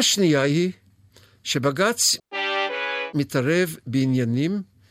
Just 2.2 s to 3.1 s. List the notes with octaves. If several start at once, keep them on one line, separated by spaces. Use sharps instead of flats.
G3 D4 G4
E3 C#4 G#4 B4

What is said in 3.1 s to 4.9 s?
מתערב בעניינים